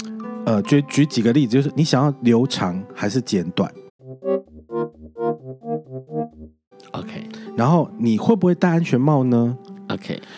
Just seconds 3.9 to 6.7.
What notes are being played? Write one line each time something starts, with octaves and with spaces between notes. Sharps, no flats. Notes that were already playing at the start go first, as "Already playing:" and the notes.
C3
G3 C4 G4 C#5
D#2
D#3 A#3 F4 A#4
D#2
D#3 A#3 F4 A#4
C3
D#3 A#3
C3
D#3 A#3
D#2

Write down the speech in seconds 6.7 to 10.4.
？OK。然后你会不会戴安全帽呢？OK，